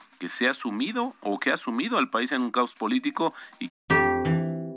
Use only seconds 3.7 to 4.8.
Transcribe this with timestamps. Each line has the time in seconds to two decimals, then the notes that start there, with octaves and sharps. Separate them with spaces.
3.90 F2 G4
4.25 E3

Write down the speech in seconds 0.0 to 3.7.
que se ha sumido o que ha sumido al país en un caos político y